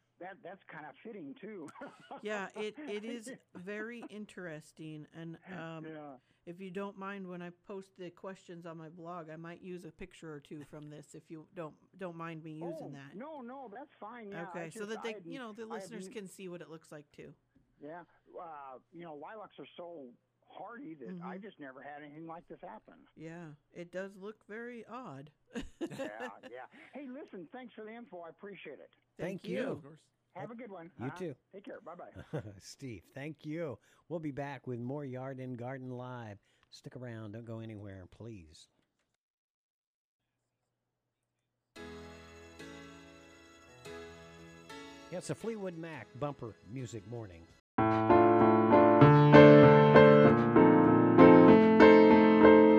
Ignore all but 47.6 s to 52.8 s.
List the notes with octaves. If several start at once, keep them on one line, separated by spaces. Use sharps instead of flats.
A2
A3 D4 F4
A2
A3 D4 F4
D3
A3 D4 A4 C5
D3
A3 D4 A4 C5
A#2
F3 C4 D#4 A4
A#2
F3 C4 D#4 A4
A3
D#4 A4 C5
A3
D#4 A4 C5